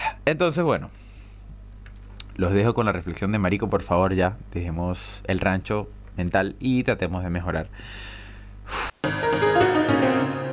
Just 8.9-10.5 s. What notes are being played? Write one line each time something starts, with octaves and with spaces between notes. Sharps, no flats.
G#1
A#4
G#1
G#4
F4
A#1 F#4
D#4
A#2 C#4
C4
C#3